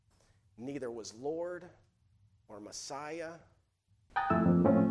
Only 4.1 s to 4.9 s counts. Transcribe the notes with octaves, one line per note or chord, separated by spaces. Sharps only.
G5 G#5 A#5 D#6 F#6 A6
F2 A3 E4 E6
F2 A#3
A2 F3 A3 C4 C#4 F4